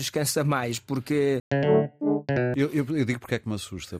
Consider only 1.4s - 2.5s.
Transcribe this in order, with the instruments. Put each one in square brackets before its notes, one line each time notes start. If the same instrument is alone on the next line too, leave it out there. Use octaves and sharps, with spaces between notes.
[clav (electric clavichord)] C#3
[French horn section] A2 F#3 A3 [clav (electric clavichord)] D3
[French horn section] D3 G#3 D4
[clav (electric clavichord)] C#3
B2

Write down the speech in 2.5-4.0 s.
Eu, eu, eu digo porque é que me assusta.